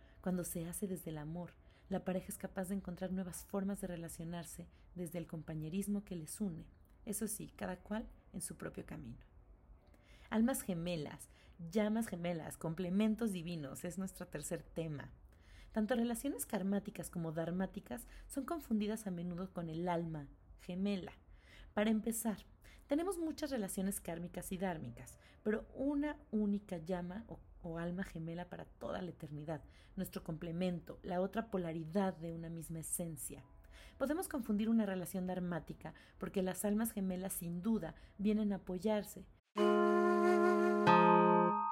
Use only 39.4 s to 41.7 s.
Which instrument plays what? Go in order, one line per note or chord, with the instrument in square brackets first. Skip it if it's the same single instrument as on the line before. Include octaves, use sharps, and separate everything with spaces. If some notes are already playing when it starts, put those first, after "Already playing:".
[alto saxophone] G#3 [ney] F4 [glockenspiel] C6
[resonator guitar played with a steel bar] F3 [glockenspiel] A5 A#5 D#6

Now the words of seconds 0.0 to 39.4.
cuando se hace desde el amor, la pareja es capaz de encontrar nuevas formas de relacionarse desde el compañerismo que les une. Eso sí, cada cual en su propio camino. Almas gemelas, llamas gemelas, complementos divinos es nuestro tercer tema. Tanto relaciones karmáticas como dharmáticas son confundidas a menudo con el alma gemela. Para empezar, tenemos muchas relaciones kármicas y dármicas, pero una única llama o, o, alma gemela para toda la eternidad, nuestro complemento, la otra polaridad de una misma esencia. Podemos confundir una relación dharmática porque las almas gemelas sin duda vienen a apoyarse,